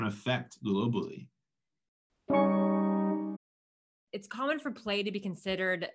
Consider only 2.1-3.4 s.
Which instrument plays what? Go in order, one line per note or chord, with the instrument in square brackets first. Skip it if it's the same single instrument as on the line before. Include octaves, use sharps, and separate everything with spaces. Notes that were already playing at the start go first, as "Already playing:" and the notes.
[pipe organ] G3 D#4 [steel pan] C#4 C#6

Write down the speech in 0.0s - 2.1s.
effect globally.